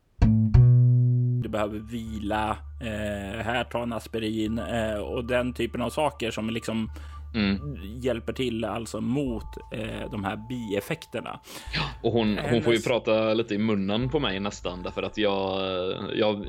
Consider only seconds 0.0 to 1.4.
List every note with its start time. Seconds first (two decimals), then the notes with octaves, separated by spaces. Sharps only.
0.22 A2
0.54 B2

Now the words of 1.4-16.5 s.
Du behöver vila. Eh, här ta en aspirin eh, och den typen av saker som liksom mm. hjälper till alltså mot eh, de här bieffekterna. Ja, och hon, Hennes... hon får ju prata lite i munnen på mig nästan därför att jag, jag,